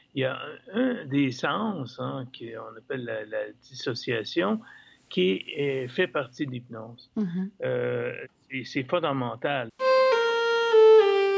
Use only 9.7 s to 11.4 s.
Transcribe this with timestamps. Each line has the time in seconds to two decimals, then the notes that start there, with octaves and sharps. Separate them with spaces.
9.82 C5
10.12 A#4
10.72 A4
11.02 G4